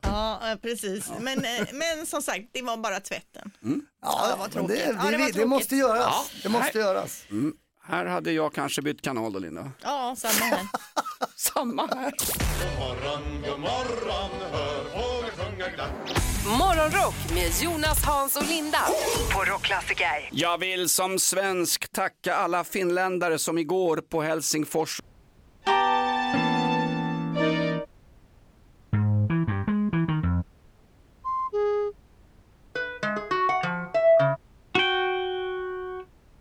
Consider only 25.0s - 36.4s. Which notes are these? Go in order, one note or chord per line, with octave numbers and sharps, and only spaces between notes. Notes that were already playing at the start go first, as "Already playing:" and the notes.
B3 G4 A5 A#5 D6
E3 A#3 C#4
D#4 A#4 D5
G#2
E3
G2
G#3
E3
D#3
F2
C6
G#4
B4
G#3
G#4
F#4
F#5
F3
E5
C#3
F#4 G5